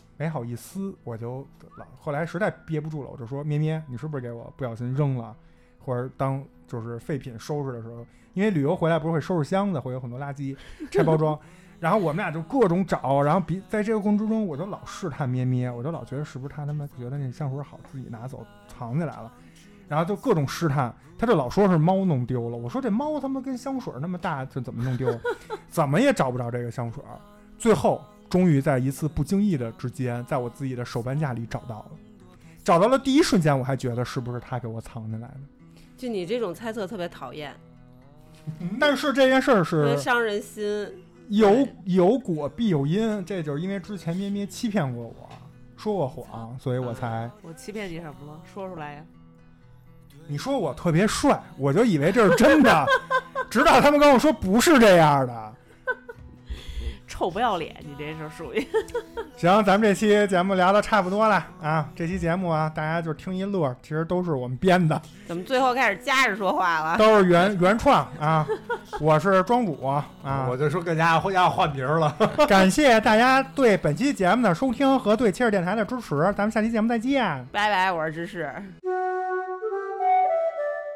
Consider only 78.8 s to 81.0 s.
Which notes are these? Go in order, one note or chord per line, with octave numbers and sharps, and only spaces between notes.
F#4
A4
G4
F#5
D5
E5
D5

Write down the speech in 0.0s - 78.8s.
没好意思，我就老后来实在憋不住了，我就说咩咩，你是不是给我不小心扔了，或者当就是废品收拾的时候，因为旅游回来不是会收拾箱子，会有很多垃圾拆包装，然后我们俩就各种找，然后比在这个过程之中，我就老试探咩咩，我就老觉得是不是他他妈觉得那香水好，自己拿走藏起来了。然后就各种试探，他就老说是猫弄丢了。我说这猫他妈跟香水那么大，这怎么弄丢？怎么也找不着这个香水。最后终于在一次不经意的之间，在我自己的手办架里找到了。找到了第一瞬间，我还觉得是不是他给我藏起来的。就你这种猜测特别讨厌，但是这件事儿是伤人心。有有果必有因，这就是因为之前咩咩欺骗过我，说过谎，所以我才我欺骗你什么了？说出来呀！你说我特别帅，我就以为这是真的，直到他们跟我说不是这样的。臭不要脸，你这是属于。行，咱们这期节目聊的差不多了啊。这期节目啊，大家就听一乐，其实都是我们编的，怎么最后开始夹着说话了？都是原 原创啊。我是庄主啊，我就说跟家要换名了。感谢大家对本期节目的收听和对切尔电台的支持，咱们下期节目再见，拜拜，我是芝士。